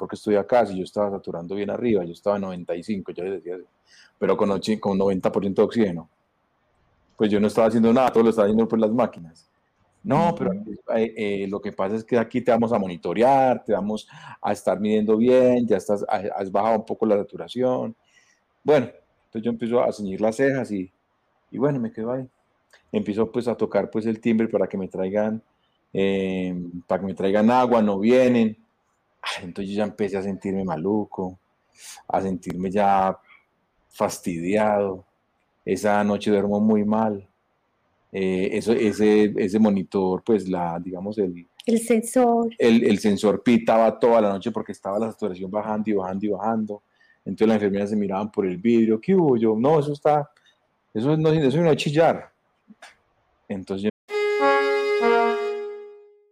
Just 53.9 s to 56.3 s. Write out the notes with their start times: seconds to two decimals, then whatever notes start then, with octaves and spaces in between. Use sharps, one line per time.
54.10 G#4
54.41 C#4
55.02 A#3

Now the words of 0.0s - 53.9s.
porque estoy acá, si yo estaba saturando bien arriba, yo estaba en 95, yo les decía, pero con, con 90% de oxígeno. Pues yo no estaba haciendo nada, todo lo estaba haciendo por las máquinas. No, pero eh, eh, lo que pasa es que aquí te vamos a monitorear, te vamos a estar midiendo bien, ya estás, has bajado un poco la saturación. Bueno, entonces yo empiezo a ceñir las cejas y, y bueno, me quedo ahí. Empiezo pues a tocar pues el timbre para que me traigan, eh, para que me traigan agua, no vienen. Entonces yo ya empecé a sentirme maluco, a sentirme ya fastidiado. Esa noche duermo muy mal eh, eso, ese, ese monitor, pues la, digamos, el, el sensor. El, el, sensor pitaba toda la noche porque estaba la saturación bajando y bajando y bajando. Entonces las enfermeras se miraban por el vidrio, ¿qué hubo? Yo, no, eso está, eso no, eso no a chillar. Entonces yo